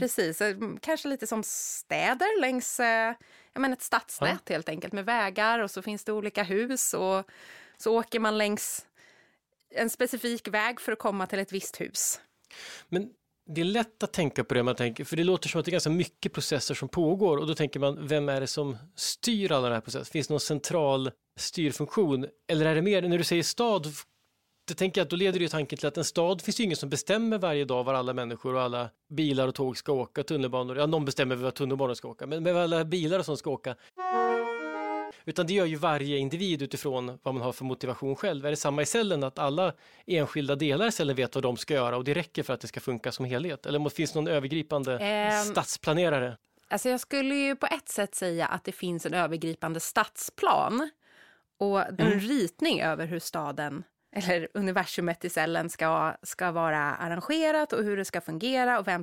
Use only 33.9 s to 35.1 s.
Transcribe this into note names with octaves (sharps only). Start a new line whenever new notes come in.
F#4
A#3
A#4
A#4
D#4
G#4
D#4